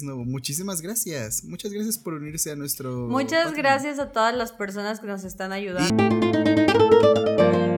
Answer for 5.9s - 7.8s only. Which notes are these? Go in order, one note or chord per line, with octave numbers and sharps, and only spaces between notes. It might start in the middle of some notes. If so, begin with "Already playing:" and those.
Already playing: A2 A3 C4
G4
F4
F4
D#4
D#4
D#4
G4
A#4
A4
A#4
D5
F5
D#5
G2 F3 A#3 D5
C5